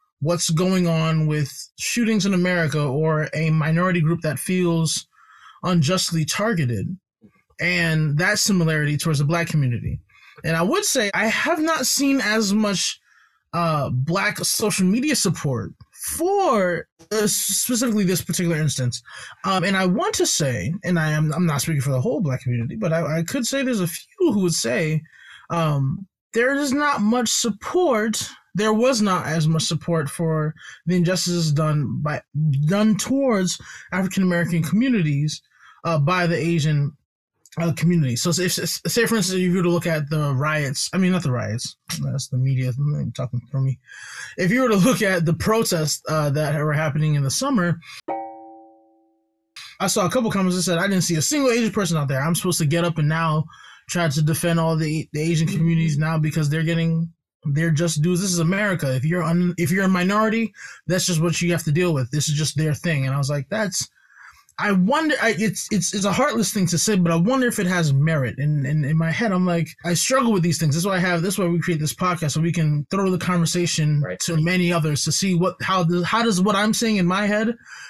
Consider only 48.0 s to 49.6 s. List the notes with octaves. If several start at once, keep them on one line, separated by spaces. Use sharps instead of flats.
E4 C#5 F5 G5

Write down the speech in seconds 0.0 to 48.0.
what's going on with shootings in america or a minority group that feels unjustly targeted and that similarity towards the black community. And i would say i have not seen as much uh black social media support for uh, specifically this particular instance. Um, and I want to say, and I am I'm not speaking for the whole black community, but I, I could say there's a few who would say um, there is not much support. There was not as much support for the injustices done by done towards African American communities uh, by the Asian uh, community. So, if, say for instance, if you were to look at the riots, I mean, not the riots, that's the media talking for me. If you were to look at the protests uh, that were happening in the summer,